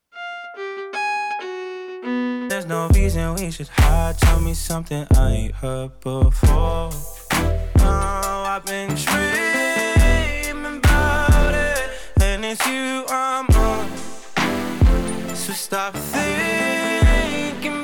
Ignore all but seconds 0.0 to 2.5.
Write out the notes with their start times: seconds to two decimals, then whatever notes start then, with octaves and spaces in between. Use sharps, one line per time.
0.14 F5
0.56 G4
0.93 G#5
1.41 F#4
2.03 B3